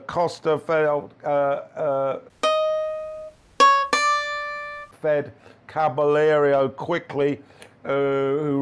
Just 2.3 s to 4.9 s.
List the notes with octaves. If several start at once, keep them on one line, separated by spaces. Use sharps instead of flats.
D#5
C#5
D5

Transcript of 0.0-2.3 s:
Costa fed, uh, uh,